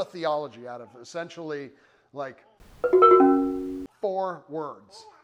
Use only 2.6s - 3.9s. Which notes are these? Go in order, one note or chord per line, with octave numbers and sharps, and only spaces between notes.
B4
F#4
A#4
F#4
C#4